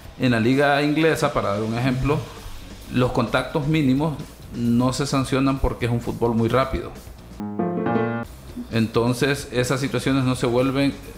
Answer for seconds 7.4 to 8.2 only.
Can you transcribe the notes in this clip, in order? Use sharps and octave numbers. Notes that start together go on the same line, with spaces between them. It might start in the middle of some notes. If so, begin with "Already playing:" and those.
Already playing: G#2
F3 A3
A3
A#2
A3